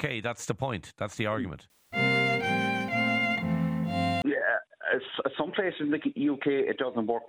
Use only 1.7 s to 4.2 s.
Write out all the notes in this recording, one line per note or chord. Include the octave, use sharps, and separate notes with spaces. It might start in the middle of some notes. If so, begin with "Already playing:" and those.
C3 G3 A#3 F5
A2 G3 C4 G5
A#2 A3 C4 F5
F2 E3 A3 C4
G2 F3 C4 F5